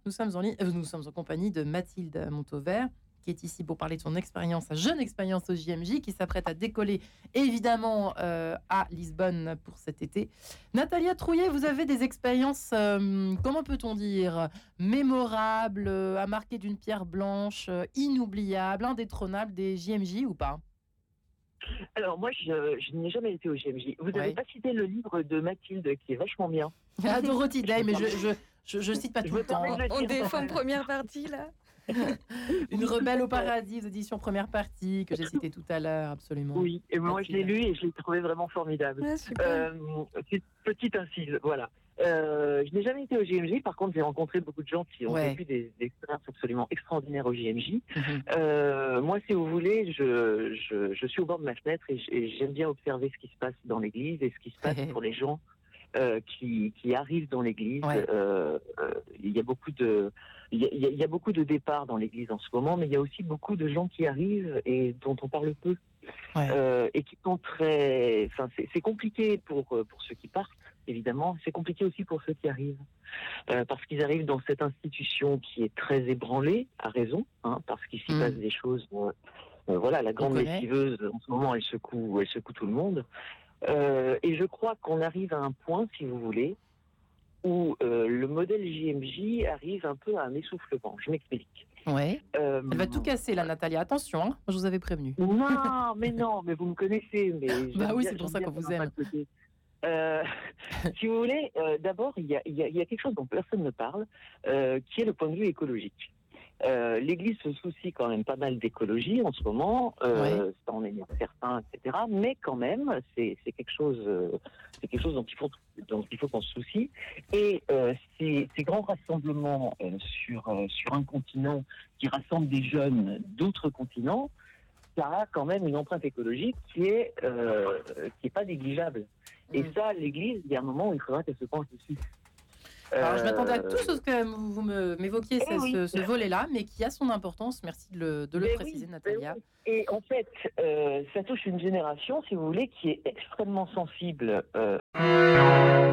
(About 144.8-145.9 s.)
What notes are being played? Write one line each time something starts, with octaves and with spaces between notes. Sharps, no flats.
E3 F4
C#3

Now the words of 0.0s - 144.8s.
nous sommes en, ligne, euh, nous sommes en compagnie de Mathilde Montauvert, qui est ici pour parler de son expérience, sa jeune expérience au JMJ, qui s'apprête à décoller évidemment euh, à Lisbonne pour cet été. Natalia Trouillet, vous avez des expériences, euh, comment peut-on dire, mémorables, euh, à marquer d'une pierre blanche, inoubliables, indétrônables des JMJ ou pas? Alors moi, je, n'ai jamais été au JMJ. Vous n'avez pas cité le livre de Mathilde qui est vachement bien. Ah, Dorothy Day, mais je, je, je, cite pas tout le temps. On défend première partie là. Une rebelle au paradis, éditions première partie, que j'ai cité tout à l'heure, absolument. Oui, et moi je l'ai lu et je l'ai trouvé vraiment formidable. euh, petite incise, voilà. Euh, je n'ai jamais été au JMJ, par contre j'ai rencontré beaucoup de gens qui ont vécu des, expériences absolument extraordinaires au JMJ. Mhm. euh, moi, si vous voulez, je, je, je, suis au bord de ma fenêtre et j'aime bien observer ce qui se passe dans l'église et ce qui se passe pour les gens euh, qui, qui arrivent dans l'église. Euh, euh, il y a beaucoup de il y, a, il y a beaucoup de départs dans l'église en ce moment, mais il y a aussi beaucoup de gens qui arrivent et dont on parle peu. Euh, et qui sont très. Enfin, c'est compliqué pour pour ceux qui partent, évidemment. C'est compliqué aussi pour ceux qui arrivent, euh, parce qu'ils arrivent dans cette institution qui est très ébranlée, à raison, hein, parce qu'il s'y mm. passe des choses. voilà, la grande lessiveuse en ce moment, elle secoue, elle secoue tout le monde. Euh, et je crois qu'on arrive à un point, si vous voulez, où euh, le modèle JMJ arrive un peu à un essoufflement. Je m'explique. Ouais. Euh, Elle va tout casser, là, Nathalie. Attention, hein. je vous avais prévenu. Non, mais non, mais vous me connaissez. Mais bah oui, c'est pour ça qu'on vous aime. Euh, si vous voulez, d'abord, il y a, y, y a, quelque chose dont personne ne parle, qui est le point de vue écologique. Euh, L'Église se soucie quand même pas mal d'écologie en ce moment, euh, ça en est certain, etc. Mais quand même, c'est quelque chose, euh, c'est quelque chose dont il faut dont il faut qu'on se soucie. Et euh, ces, ces, grands rassemblements euh, sur sur un continent qui rassemblent des jeunes d'autres continents, ça a quand même une empreinte écologique qui est qui est pas négligeable. Et mm. ça, l'Église, il y a un moment où il faudra qu'elle se penche dessus. Alors, je m'attendais à tout ce que vous m'évoquiez, eh ce, volet-là, mais qui a son importance. Merci de le, de le préciser, Natalia. Et en fait, euh, ça touche une génération, si vous voulez, qui est extrêmement sensible euh,